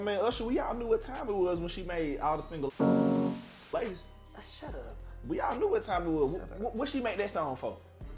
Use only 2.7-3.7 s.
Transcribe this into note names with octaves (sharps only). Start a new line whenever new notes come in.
F2 C#3 F#3 A#3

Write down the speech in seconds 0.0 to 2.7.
man Usher, we all knew what time it was when she made all the single